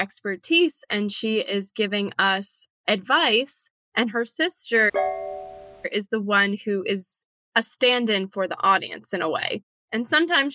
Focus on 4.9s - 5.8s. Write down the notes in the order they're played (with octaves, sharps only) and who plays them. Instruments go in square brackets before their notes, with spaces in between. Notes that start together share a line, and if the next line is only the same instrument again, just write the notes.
[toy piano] G4 D5 E5 F#5